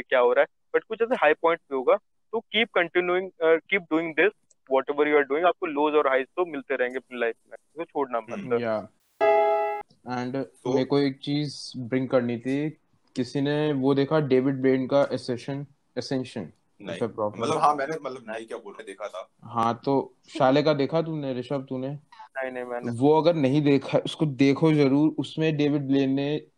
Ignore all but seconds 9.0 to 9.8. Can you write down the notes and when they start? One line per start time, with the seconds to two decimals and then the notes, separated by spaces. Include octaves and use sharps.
9.21 G#4 E5